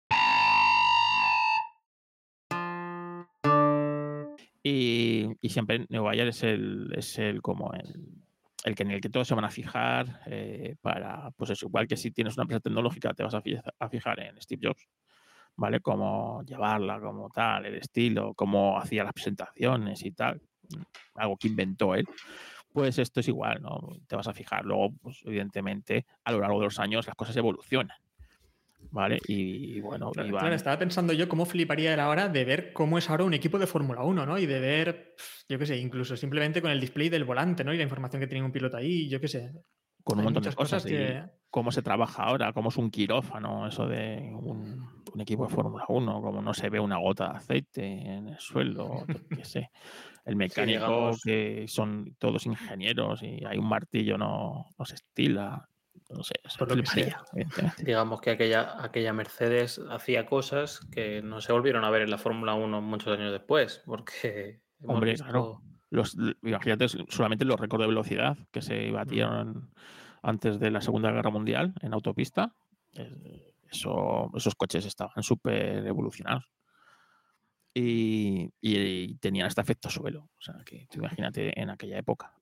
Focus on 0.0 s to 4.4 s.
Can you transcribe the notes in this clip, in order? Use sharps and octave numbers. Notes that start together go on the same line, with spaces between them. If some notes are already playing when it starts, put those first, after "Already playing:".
A5 A#5
F3
D3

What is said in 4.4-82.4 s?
Y, y siempre Neubayer es el, es el como el, el que en el que todos se van a fijar eh, para, pues es igual que si tienes una empresa tecnológica te vas a, a fijar en Steve Jobs, ¿vale? Cómo llevarla, como tal, el estilo, cómo hacía las presentaciones y tal, algo que inventó él. Pues esto es igual, ¿no? Te vas a fijar. Luego, pues evidentemente, a lo largo de los años las cosas evolucionan. ¿Vale? Y, y bueno, claro, y van... claro, estaba pensando yo cómo fliparía era ahora de ver cómo es ahora un equipo de Fórmula 1, ¿no? Y de ver, yo qué sé, incluso simplemente con el display del volante, ¿no? Y la información que tiene un piloto ahí, yo qué sé. Con un Hay montón de cosas, cosas que... cómo se trabaja ahora, cómo es un quirófano, eso de un, un equipo de Fórmula 1, cómo no se ve una gota de aceite en el suelo, qué sé. El mecánico, sí, que son todos ingenieros y hay un martillo, no, no se estila no sé, fliparía, digamos que aquella, aquella Mercedes hacía cosas que no se volvieron a ver en la Fórmula 1 muchos años después, porque... Hombre, visto... claro. Los, imagínate solamente los récords de velocidad que se batieron antes de la Segunda Guerra Mundial en autopista. Eso, esos coches estaban súper evolucionados. Y, tenían este efecto suelo. O sea, que tú imagínate en aquella época.